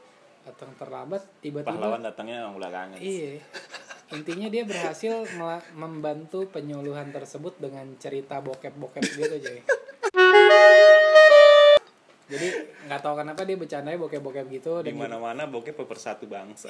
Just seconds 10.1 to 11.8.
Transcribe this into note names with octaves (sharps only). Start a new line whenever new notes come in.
F#4
G#4
D#5
D#5
D5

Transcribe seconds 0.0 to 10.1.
datang terlambat tiba-tiba Pahlawan datangnya yang belakangan. Iya. Intinya dia berhasil membantu penyuluhan tersebut dengan cerita bokep-bokep gitu, Joy.